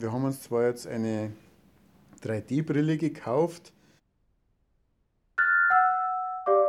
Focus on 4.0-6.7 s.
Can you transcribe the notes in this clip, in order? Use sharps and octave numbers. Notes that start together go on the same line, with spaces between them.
F6 F#6 A6
F#5 E6
G4 D5 F5 D6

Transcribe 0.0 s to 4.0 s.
Wir haben uns zwar jetzt eine 3D-Brille gekauft,